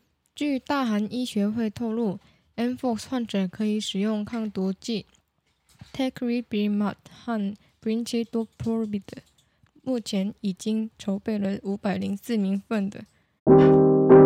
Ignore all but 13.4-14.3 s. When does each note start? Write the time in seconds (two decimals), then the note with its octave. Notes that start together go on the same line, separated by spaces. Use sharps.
13.47 D#3 G3 C4 G4
14.09 D#3 G3 C4 G4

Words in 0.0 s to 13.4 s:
据大韩医学会透露。，mFox 患者可以使用抗毒剂 Tecrivimab 和 Brincidofovir。目前已经筹备了五百零四名份的